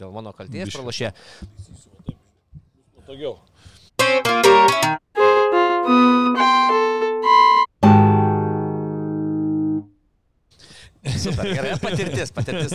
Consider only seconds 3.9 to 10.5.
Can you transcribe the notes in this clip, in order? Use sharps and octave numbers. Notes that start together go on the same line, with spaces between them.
C4 C#4 C5
A#3 F4
G3 A#3 A#4 C#5
C#4 E4
D#3
G#4 C5
F4
B3 D#6
G5 C6
A4
B5 C6
G#2 D#3 F#4 G4 A5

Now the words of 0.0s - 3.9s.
dėl mano kalties pralašė, Patogiau.